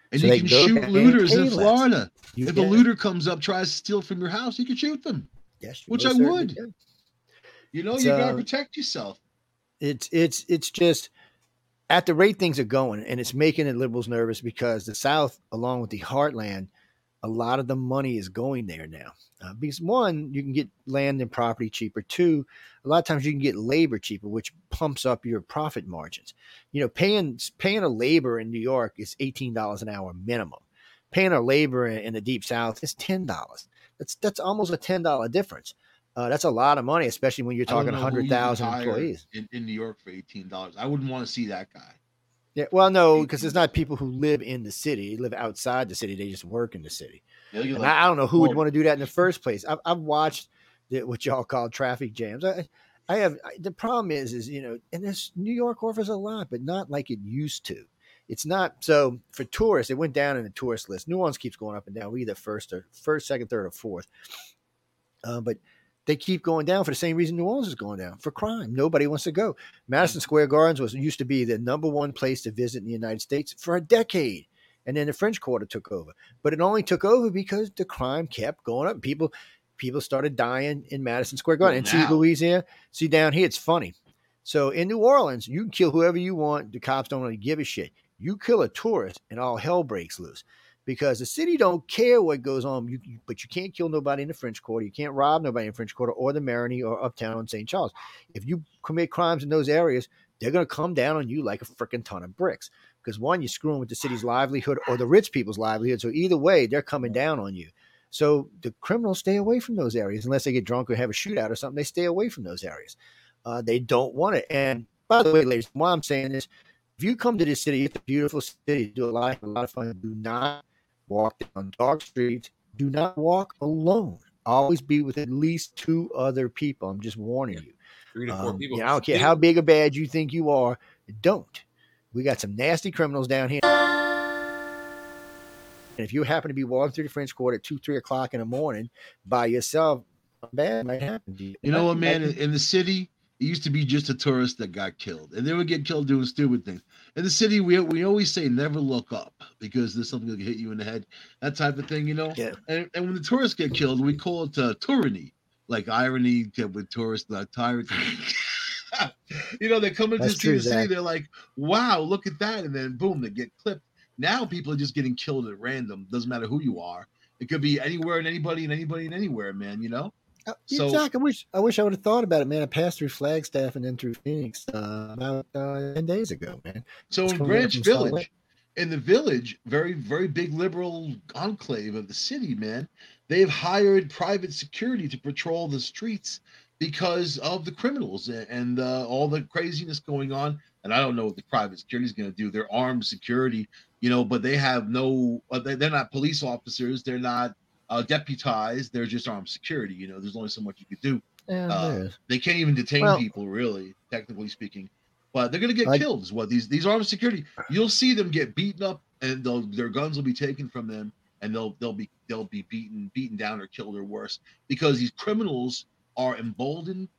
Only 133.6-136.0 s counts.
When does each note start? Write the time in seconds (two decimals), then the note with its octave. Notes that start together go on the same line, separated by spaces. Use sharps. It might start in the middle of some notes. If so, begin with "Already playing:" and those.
133.63 D4 F4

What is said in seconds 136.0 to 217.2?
And if you happen to be walking through the French Quarter at two, three o'clock in the morning by yourself, bad might happen to you. You know what, man? In, in the city, it used to be just a tourist that got killed, and they would get killed doing stupid things. In the city, we we always say never look up because there's something that can hit you in the head, that type of thing, you know. Yeah. And, and when the tourists get killed, we call it uh, tyranny, like irony with tourists, like tyrant. you know, they come into That's see true, the city, they're like, "Wow, look at that!" And then boom, they get clipped. Now people are just getting killed at random. Doesn't matter who you are. It could be anywhere and anybody and anybody and anywhere, man. You know. Uh, So- Zach, I wish I wish I would have thought about it, man. I passed through Flagstaff and then through Phoenix uh, about uh, ten days ago, man. So in Greenwich from Salt Lake. Village, in the village, very very big liberal enclave of the city, man, they've hired private security to patrol the streets because of the criminals and, and uh, all the craziness going on. And I don't know what the private security is going to do. They're armed security, you know, but they have no. Uh, they're not police officers. They're not uh, deputized. They're just armed security. You know, there's only so much you could do. Yeah, Uh. They can't even detain Well- people, really, technically speaking. But they're going to get I- killed. Is what these these armed security. You'll see them get beaten up, and they'll, their guns will be taken from them, and they'll they'll be they'll be beaten beaten down or killed or worse because these criminals are emboldened.